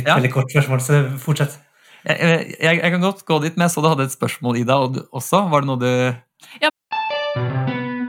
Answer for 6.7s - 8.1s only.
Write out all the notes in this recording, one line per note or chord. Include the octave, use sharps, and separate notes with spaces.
A5
D5
B2
C3
B3